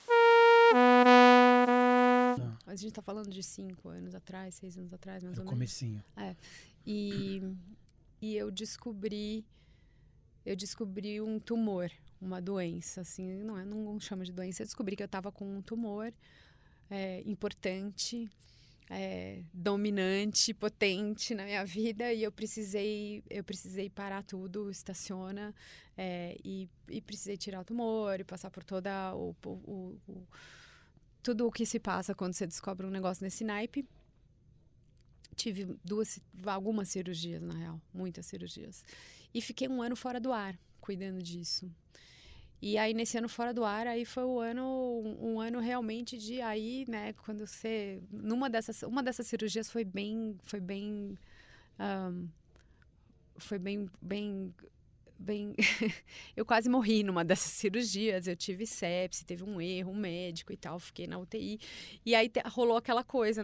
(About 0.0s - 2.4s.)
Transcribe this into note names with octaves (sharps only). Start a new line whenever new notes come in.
A#4
B3
B3
B3